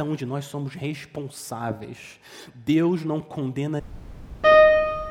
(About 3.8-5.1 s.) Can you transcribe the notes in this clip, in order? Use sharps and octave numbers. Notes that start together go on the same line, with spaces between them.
D#5